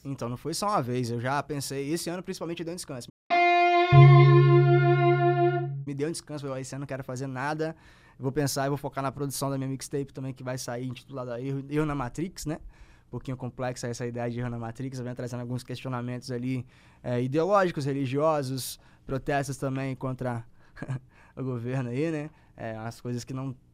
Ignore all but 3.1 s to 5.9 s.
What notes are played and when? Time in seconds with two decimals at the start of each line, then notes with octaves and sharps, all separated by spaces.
3.31 F4
3.92 C#3